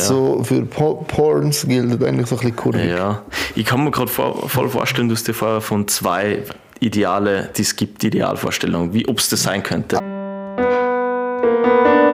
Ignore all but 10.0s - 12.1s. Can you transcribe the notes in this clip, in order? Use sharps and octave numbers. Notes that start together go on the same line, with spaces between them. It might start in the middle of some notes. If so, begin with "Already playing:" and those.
Already playing: G3
B3
A#3
B3
D4